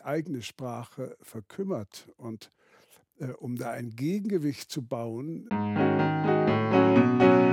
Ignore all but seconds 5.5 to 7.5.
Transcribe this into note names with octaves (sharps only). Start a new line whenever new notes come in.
G#2
D#3 G#3 C#4 F#4
D#3
G#3 D#4 F#4
A2
F#3 C#4 F#4
B2
F#3 C#4 F#4